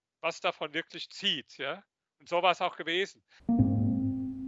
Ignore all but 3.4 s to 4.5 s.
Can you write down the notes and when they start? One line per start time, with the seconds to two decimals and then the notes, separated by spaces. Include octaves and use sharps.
3.49 A#3
3.59 G#2 C4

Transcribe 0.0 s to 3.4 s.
was davon wirklich zieht. Ja? Und so war es auch gewesen,